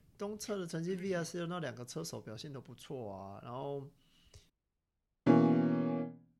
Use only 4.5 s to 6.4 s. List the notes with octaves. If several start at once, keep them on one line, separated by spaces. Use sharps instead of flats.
B2 E3 A#3 C#4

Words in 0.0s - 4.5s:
东侧的成绩，VSL 那两个车手表现都不错啊，然后，